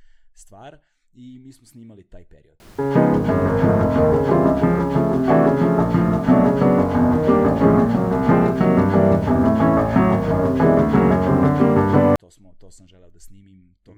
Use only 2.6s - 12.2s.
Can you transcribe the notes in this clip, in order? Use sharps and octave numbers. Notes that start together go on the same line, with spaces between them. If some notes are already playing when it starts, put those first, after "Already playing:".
C#3
F3 G#3 B3 D#4
G#1
F#2 C#3
G#1
G#2 F3 A3
F1
D#2 D#3
C#3
E3 G3 C4 F4
C#2
C#3 F3
C#3
F3 A3
C3
E3 A3 D4 F#4
C#3
F3 A3
A#1
A2 F3
C2
B2 F#3 A3 D4
C#3
F#3 B3 D4
F#1
E2 B2
D#3
G3 A#3 D4 G4
A1
A2 F3 G#3 C#4
A#2
F#3 A#3
C2
A#2 F3 G#3 C4
C3
D#3 F#3 A#3
G2
E3 G3 A#3 D4
E1
E2 C3 E3
A2
E3 A3 C#4 E4
A1
A2 F#3
G#1
F#2 D#3
C3
E3 G#3 B3 D4
D2
C#3 F#3 A#3
F#2
D3 G3 C4
D3
G3 A#3
G2
D3 G3 B3 D4